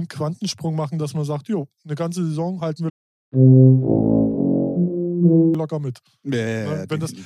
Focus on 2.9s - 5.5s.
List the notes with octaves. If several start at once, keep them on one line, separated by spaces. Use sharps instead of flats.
C3
A1
F#1
F3
E3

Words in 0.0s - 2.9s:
einen Quantensprung machen, dass man sagt, jo, eine ganze Saison halten wir